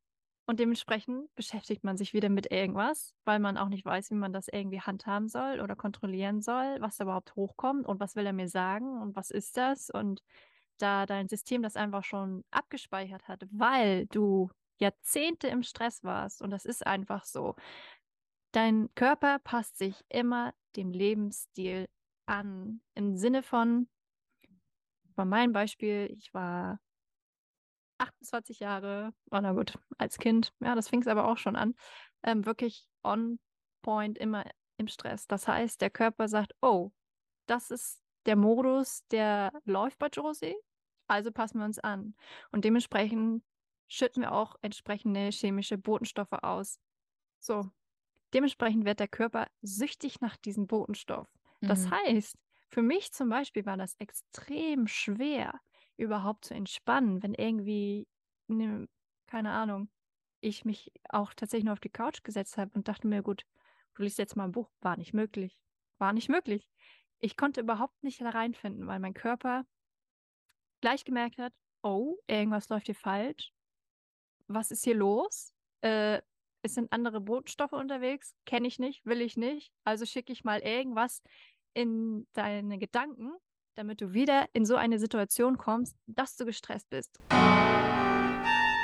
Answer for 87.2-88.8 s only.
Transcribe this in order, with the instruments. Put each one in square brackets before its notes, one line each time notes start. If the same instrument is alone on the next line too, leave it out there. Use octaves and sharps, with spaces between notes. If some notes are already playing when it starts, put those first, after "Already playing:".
[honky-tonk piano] G1 B2 F#5 [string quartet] F#3 G#3 A3
[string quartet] G4
A5 A#5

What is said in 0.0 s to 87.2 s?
Und dementsprechend beschäftigt man sich wieder mit irgendwas, weil man auch nicht weiß, wie man das irgendwie handhaben soll oder kontrollieren soll, was da überhaupt hochkommt und was will er mir sagen und was ist das. Und da dein System das einfach schon abgespeichert hat, weil du Jahrzehnte im Stress warst und das ist einfach so. Dein Körper passt sich immer dem Lebensstil an. Im Sinne von, bei meinem Beispiel, ich war 28 Jahre, oh na gut, als Kind, ja, das fing es aber auch schon an, ähm, wirklich on point, immer im Stress. Das heißt, der Körper sagt, oh, das ist der Modus, der läuft bei Josie, also passen wir uns an. Und dementsprechend schütten wir auch entsprechende chemische Botenstoffe aus. So, dementsprechend wird der Körper süchtig nach diesem Botenstoff. Mhm. Das heißt, für mich zum Beispiel war das extrem schwer, überhaupt zu entspannen, wenn irgendwie, ne, keine Ahnung, ich mich auch tatsächlich nur auf die Couch gesetzt habe und dachte mir, gut, du liest jetzt mal ein Buch. War nicht möglich. War nicht möglich. Ich konnte überhaupt nicht da reinfinden, weil mein Körper gleich gemerkt hat, oh, irgendwas läuft hier falsch. Was ist hier los? Äh, es sind andere Botenstoffe unterwegs, kenne ich nicht, will ich nicht. Also schicke ich mal irgendwas in deine Gedanken, damit du wieder in so eine Situation kommst, dass du gestresst bist.